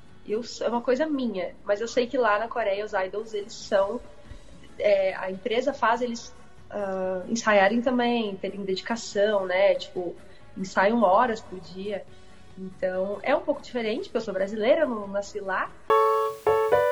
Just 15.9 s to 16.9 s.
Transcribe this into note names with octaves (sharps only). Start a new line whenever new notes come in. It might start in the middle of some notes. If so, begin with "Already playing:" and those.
Already playing: A4 C#5
A4 C#5
B4 D5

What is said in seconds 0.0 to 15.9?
Eu, é uma coisa minha, mas eu sei que lá na Coreia os idols eles são é, a empresa faz eles uh, ensaiarem também, terem dedicação, né? Tipo, ensaiam horas por dia. Então é um pouco diferente, porque eu sou brasileira, não nasci lá,